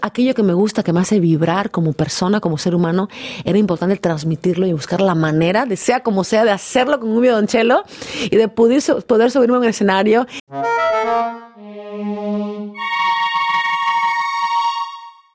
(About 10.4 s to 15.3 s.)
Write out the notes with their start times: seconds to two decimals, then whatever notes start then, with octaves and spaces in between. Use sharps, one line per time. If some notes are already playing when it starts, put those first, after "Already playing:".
10.50 C#3
10.62 A#4
10.78 E5
10.91 A4
11.03 A#3
11.53 G#3
12.73 A#5 C#6